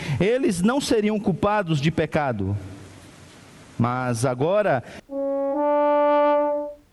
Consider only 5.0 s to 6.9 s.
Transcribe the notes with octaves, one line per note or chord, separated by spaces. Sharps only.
C#4
D4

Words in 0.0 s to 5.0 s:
eles não seriam culpados de pecado. Mas agora